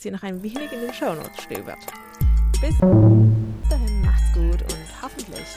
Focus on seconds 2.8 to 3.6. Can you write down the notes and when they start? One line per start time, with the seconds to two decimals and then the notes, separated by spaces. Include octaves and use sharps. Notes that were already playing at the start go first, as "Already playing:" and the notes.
2.82 F#3
2.92 A2
3.03 A2